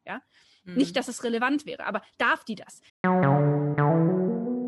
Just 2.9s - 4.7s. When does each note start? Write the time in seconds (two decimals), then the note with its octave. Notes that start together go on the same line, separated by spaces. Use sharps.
3.04 F#3
3.23 C#3
3.33 D3
3.78 D3
3.90 E3
4.08 F#3
4.28 A#3
4.46 B3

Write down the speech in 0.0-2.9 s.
Ja. Mhm. Nicht, dass es relevant wäre, aber darf die das?